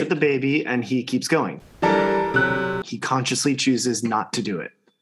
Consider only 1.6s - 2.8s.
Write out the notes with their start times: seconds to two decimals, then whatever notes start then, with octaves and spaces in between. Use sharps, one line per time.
1.82 E3 G3 D4 A4 A#4
2.34 C3 F#3 F#6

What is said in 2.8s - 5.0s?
He consciously chooses not to do it.